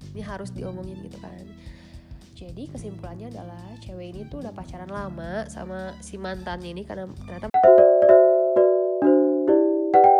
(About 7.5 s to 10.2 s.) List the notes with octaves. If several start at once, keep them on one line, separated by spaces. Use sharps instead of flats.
F#5
F#4 C5 E5
D5
D5
F#4 C5 E5
F#4 B4 D5
D4 F#4 C5
E4 G4 D5
G4 B4 D5 F#5
G5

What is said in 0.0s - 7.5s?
Ini harus diomongin gitu kan. Jadi kesimpulannya adalah cewek ini tuh udah pacaran lama sama si mantannya ini karena ternyata